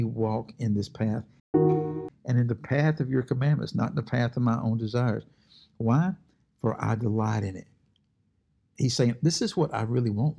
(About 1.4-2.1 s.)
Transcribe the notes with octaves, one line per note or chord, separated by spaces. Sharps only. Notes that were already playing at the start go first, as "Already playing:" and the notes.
D#3 F#4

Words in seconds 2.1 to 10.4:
and in the path of your commandments, not in the path of my own desires. Why? For I delight in it. He's saying, This is what I really want,